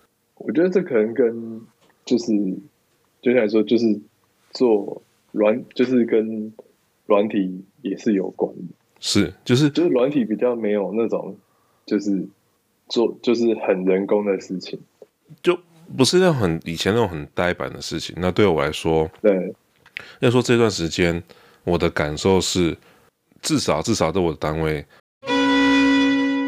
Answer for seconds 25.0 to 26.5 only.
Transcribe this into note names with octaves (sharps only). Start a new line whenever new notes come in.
C#4 B4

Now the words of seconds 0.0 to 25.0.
我觉得这可能跟就是，就像来说，就是做软，就是跟软体也是有关的。是，就是就是软体比较没有那种，就是做就是很人工的事情，就不是那种很以前那种很呆板的事情。那对我来说，对，要说这段时间我的感受是，至少至少在我的单位，